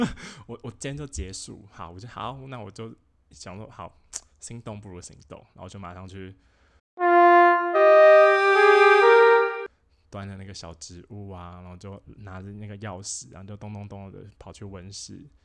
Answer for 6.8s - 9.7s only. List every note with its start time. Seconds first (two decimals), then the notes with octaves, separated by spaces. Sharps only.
7.00 F4
7.75 G4 D#5
8.55 G#4
9.02 A#4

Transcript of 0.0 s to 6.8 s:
我我今天就结束。好，我就好，那我就想说好，心动不如行动，然后就马上去。